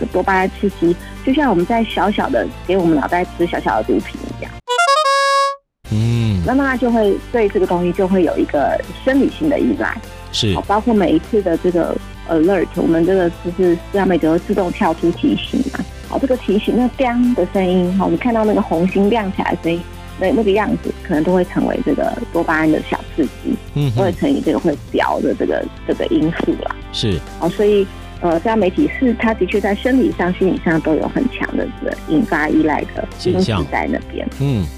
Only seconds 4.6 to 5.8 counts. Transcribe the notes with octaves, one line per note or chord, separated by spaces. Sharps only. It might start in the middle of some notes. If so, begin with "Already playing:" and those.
B4
F5
C#5
D#5
C#5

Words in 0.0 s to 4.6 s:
多巴胺刺激，就像我们在小小的给我们脑袋吃小小的毒品一样。